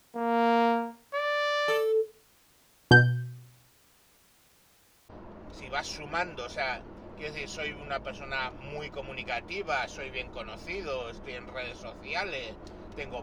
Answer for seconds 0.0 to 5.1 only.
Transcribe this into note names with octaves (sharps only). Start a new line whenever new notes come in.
A#3
D5
A4
B2 G6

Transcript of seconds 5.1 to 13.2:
Si vas sumando, o sea, quiero decir, soy una persona muy comunicativa, soy bien conocido, estoy en redes sociales, tengo